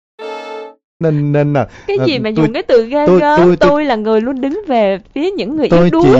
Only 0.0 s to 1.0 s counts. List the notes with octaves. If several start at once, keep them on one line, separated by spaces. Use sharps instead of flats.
A#3 C#4 D#4 A4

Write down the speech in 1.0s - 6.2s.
Nên nên là cái à, gì mà tôi, dùng cái từ ghê tôi- gớm? tôi- tôi, tôi- là người luôn đứng về phía những người tôi yếu đuối.